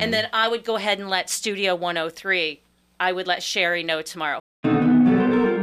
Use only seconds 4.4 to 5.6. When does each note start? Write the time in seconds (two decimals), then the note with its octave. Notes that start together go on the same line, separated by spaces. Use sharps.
4.64 B2 D3 D#3 A3 C4 D#4
4.82 D#2 B3
5.05 B2 F#3 G3 B3 A4
5.18 B3 A#4 C5
5.31 A4 A#4
5.44 G3 F4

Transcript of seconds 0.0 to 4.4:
and then I would go ahead and let Studio One Hundred Three. I would let Sherry know tomorrow.